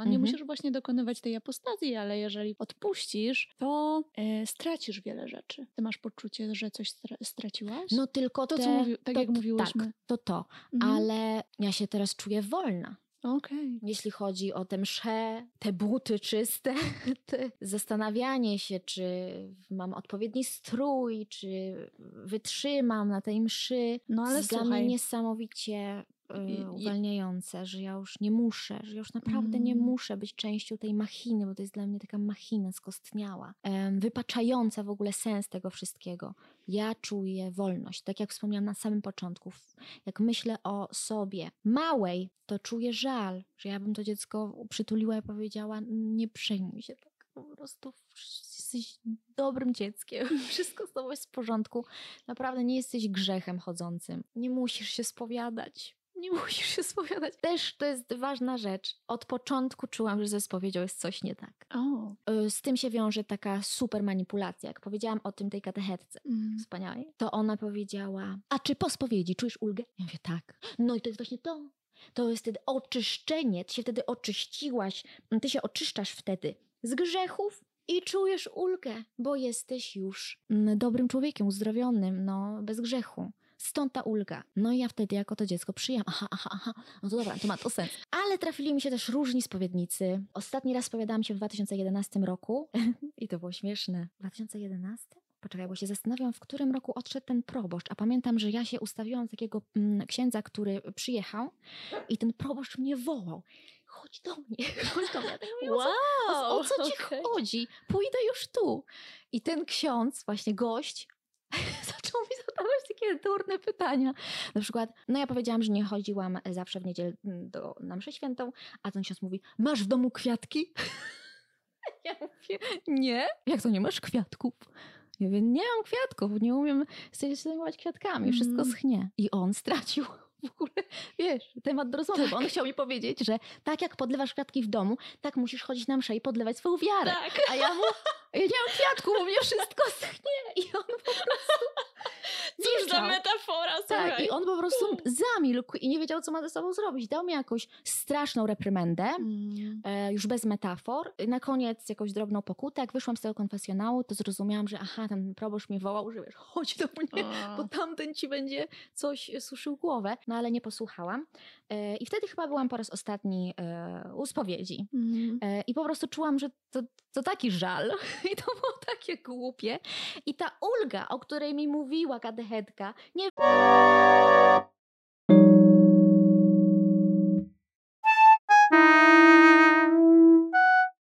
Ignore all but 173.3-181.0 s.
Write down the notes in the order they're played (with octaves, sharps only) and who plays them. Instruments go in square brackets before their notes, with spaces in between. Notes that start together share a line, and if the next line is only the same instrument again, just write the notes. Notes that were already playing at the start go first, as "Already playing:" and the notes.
[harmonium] G2 B3 C#5 D5 A#5
[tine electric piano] F3 G3 D#4 C#5
[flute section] A5
[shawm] G#5
[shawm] D#4 [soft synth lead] E4
[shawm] F#5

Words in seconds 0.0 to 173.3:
nie Mhm. musisz właśnie dokonywać tej apostazji, ale jeżeli odpuścisz, to y, stracisz wiele rzeczy. Ty masz poczucie, że coś stra- straciłaś? No tylko to, te, co mówi, tak to, jak mówiłyśmy. Tak, to to. Mhm. Ale ja się teraz czuję wolna. Okej. Jeśli chodzi o te msze, te buty czyste, te zastanawianie się, czy mam odpowiedni strój, czy wytrzymam na tej mszy. No ale jest dla mnie niesamowicie y, i- uwalniające, że ja już nie muszę, że ja już naprawdę Mm. nie muszę być częścią tej machiny, bo to jest dla mnie taka machina skostniała, wypaczająca w ogóle sens tego wszystkiego. Ja czuję wolność, tak jak wspomniałam na samym początku. Jak myślę o sobie małej, to czuję żal, że ja bym to dziecko przytuliła i powiedziała, nie przejmuj się tak. Po prostu jesteś dobrym dzieckiem. Wszystko z tobą jest w porządku. Naprawdę nie jesteś grzechem chodzącym. Nie musisz się spowiadać. Nie musisz się spowiadać. Też to jest ważna rzecz. Od początku czułam, że ze spowiedzią jest coś nie tak. O. Y, Z tym się wiąże taka super manipulacja. Jak powiedziałam o tym tej katechetce Mm. wspaniałej, to ona powiedziała, a czy po spowiedzi czujesz ulgę? Ja mówię, tak. No i to jest właśnie to. To jest wtedy oczyszczenie, ty się wtedy oczyściłaś, ty się oczyszczasz wtedy z grzechów i czujesz ulgę, bo jesteś już mm, dobrym człowiekiem, uzdrowionym, no, bez grzechu. Stąd ta ulga. No i ja wtedy jako to dziecko przyjęłam, aha, aha, aha, no to dobra, to ma to sens. Ale trafili mi się też różni spowiednicy. Ostatni raz spowiadałam się w 2011 roku i to było śmieszne. 2011? Poczekaj, bo się zastanawiam, w którym roku odszedł ten proboszcz. A pamiętam, że ja się ustawiłam z takiego mm, księdza, który przyjechał i ten proboszcz mnie wołał. Chodź do mnie, chodź do mnie. Ja tak mówię, o co o, co ci okej. chodzi? Pójdę już tu. I ten ksiądz, właśnie gość, zaczął mi zadawać takie durne pytania. Na przykład, no ja powiedziałam, że nie chodziłam zawsze w niedzielę do, na mszę świętą, a ten ksiądz mówi, masz w domu kwiatki? Ja mówię, nie. Jak to nie masz kwiatków? Ja mówię, nie mam kwiatków, nie umiem sobie zajmować kwiatkami, wszystko Mm. schnie. I on stracił w ogóle, wiesz, temat do rozmowy, bo on chciał mi powiedzieć, że tak jak podlewasz kwiatki w domu, tak musisz chodzić na mszę i podlewać swoją wiarę. Tak. A ja mu, ja nie mam kwiatków, bo mnie wszystko schnie. I on po prostu Cóż za metafora, Tak, słuchaj. i on po prostu zamilkł i nie wiedział, co ma ze sobą zrobić. Dał mi jakąś straszną reprymendę, Mm. e, już bez metafor. Na koniec jakąś drobną pokutę. Jak wyszłam z tego konfesjonału, to zrozumiałam, że aha, ten proboszcz mnie wołał, że wiesz, chodź do mnie, O. bo tamten ci będzie coś suszył głowę. No ale nie posłuchałam. E, I wtedy chyba byłam po raz ostatni e, u spowiedzi. Mm. I po prostu czułam, że to, to taki żal i to było takie głupie. I ta ulga, o której mi mówiła katechetka, nie